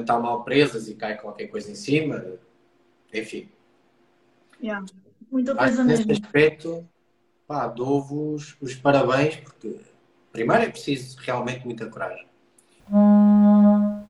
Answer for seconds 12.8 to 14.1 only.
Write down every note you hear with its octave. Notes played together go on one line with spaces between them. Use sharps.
G#3